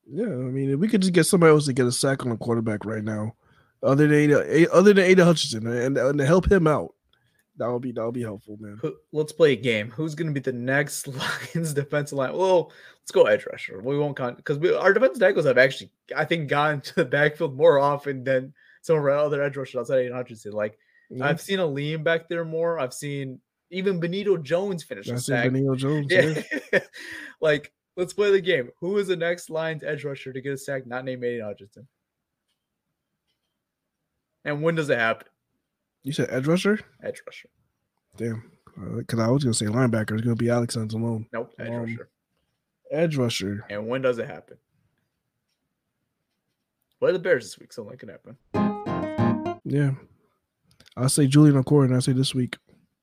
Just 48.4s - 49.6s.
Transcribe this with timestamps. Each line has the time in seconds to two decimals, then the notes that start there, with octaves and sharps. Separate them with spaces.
48.54 C3 F3 G#3 C4 G#4
48.86 F2 C3 D#3 F4
49.02 D#4
49.18 A#2 F3 G#3
49.46 F4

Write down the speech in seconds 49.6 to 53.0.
yeah. I'll say Julian Okwara. I say this week.